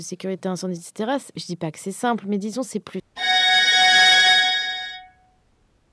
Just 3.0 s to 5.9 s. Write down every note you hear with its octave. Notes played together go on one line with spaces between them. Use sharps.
F#5 G#6 A#6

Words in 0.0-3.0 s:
sécurité incendie, etc., je dis pas que c'est simple, mais disons c'est plus